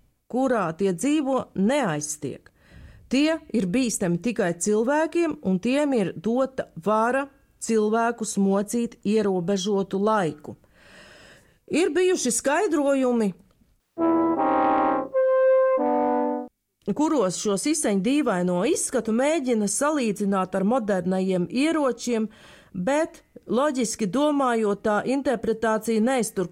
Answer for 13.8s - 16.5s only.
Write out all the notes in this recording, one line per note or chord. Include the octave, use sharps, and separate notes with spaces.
E2 A#2 E4
A#1 C4 C#4 D#4 G4
C5
B3 D4